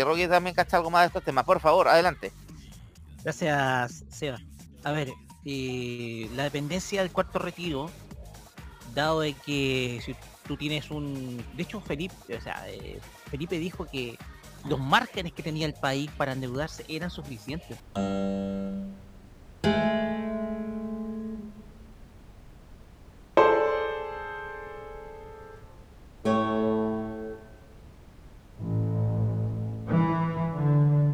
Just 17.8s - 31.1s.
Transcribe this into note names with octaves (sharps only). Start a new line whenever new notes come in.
G2
G#3 A3
G#4 A4 C5 D5
A2 A3 G4 C#5
A1
E3
D3